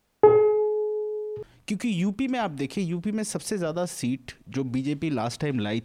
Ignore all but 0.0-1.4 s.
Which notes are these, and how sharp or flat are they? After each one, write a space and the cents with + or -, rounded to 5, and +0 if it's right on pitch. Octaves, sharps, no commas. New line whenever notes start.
G#4 +40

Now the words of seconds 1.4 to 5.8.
क्योंकि यूपी में आप देखिए यूपी में सबसे ज़्यादा सीट जो बीजेपी लास्ट टाइम लाई